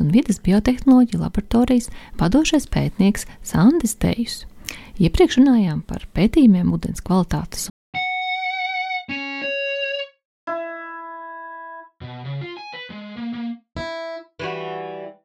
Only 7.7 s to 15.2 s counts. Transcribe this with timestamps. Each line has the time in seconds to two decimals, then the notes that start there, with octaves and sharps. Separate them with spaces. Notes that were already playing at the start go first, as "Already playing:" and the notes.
7.95 F#5
9.09 C#4
9.42 C#5
10.47 E4
12.01 B2
12.25 C#3
12.41 F4
12.57 G#5
12.73 B4
12.90 G#3
13.17 A#3
13.33 A#3
13.77 E4
14.39 E3 G3 F#4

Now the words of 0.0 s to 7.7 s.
un vidas biotehnoloģiju laboratorijas vadošais pētnieks Sandis Dejus. Iepriekš runājām par pētījumiem ūdens kvalitātes